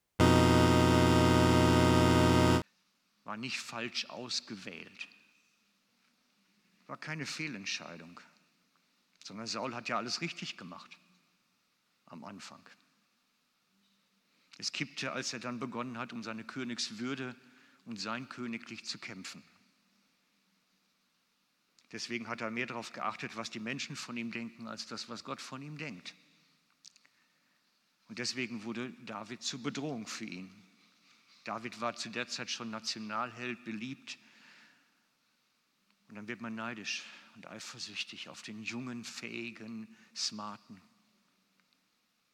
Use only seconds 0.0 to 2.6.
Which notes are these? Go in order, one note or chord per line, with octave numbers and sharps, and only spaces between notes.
F2 B2 D#4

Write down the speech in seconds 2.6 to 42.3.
war nicht falsch ausgewählt, war keine Fehlentscheidung, sondern Saul hat ja alles richtig gemacht am Anfang. Es kippte, als er dann begonnen hat, um seine Königswürde und sein Königlich zu kämpfen. Deswegen hat er mehr darauf geachtet, was die Menschen von ihm denken, als das, was Gott von ihm denkt. Und deswegen wurde David zur Bedrohung für ihn. David war zu der Zeit schon Nationalheld, beliebt. Und dann wird man neidisch und eifersüchtig auf den jungen, fähigen, smarten.